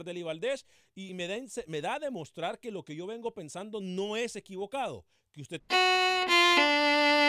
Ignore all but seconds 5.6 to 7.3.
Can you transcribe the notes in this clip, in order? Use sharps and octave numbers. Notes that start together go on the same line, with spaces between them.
F#4
F4
D4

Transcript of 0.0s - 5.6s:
Deli Valdés y me da, me da a demostrar que lo que yo vengo pensando no es equivocado, que usted